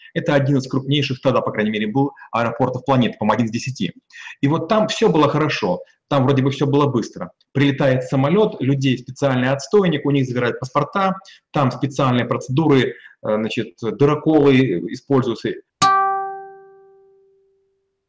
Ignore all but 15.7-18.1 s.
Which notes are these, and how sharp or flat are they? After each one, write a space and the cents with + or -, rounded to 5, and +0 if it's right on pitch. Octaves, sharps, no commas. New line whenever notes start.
G4 -10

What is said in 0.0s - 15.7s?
Это один из крупнейших тогда, по крайней мере, был аэропортов планеты, по-моему, один из десяти. И вот там все было хорошо, там вроде бы все было быстро. Прилетает самолет, людей специальный отстойник, у них забирают паспорта, там специальные процедуры, э, значит, дыроколы используются,